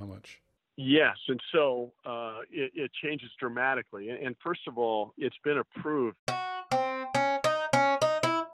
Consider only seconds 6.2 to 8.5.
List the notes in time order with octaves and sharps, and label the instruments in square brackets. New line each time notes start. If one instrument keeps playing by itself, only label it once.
[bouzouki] F#4
C4
C#4
D#4
C#4
D#4
E4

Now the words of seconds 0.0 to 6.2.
much? Yes, and so uh, it, it, changes dramatically. And, and, first of all, it's been approved